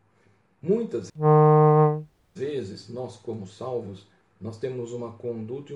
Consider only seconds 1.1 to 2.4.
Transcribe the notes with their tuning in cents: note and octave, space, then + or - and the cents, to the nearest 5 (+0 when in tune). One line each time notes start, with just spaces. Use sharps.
D#3 -35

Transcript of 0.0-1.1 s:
Muitas